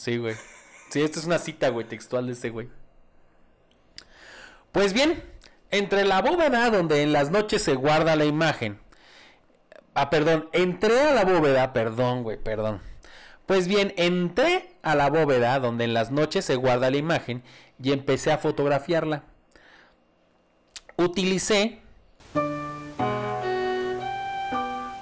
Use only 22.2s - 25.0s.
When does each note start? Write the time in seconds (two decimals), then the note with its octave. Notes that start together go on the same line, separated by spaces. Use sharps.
22.35 D3 D5 D6
22.99 B2 G#3 F#5
23.42 F#4
24.02 G5
24.52 B3 D6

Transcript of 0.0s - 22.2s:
Sí, güey. Sí, esto es una cita, güey, textual de ese güey. Pues bien, entre la bóveda donde en las noches se guarda la imagen. Ah, perdón, entré a la bóveda, perdón, güey, perdón. Pues bien, entré a la bóveda donde en las noches se guarda la imagen y empecé a fotografiarla. Utilicé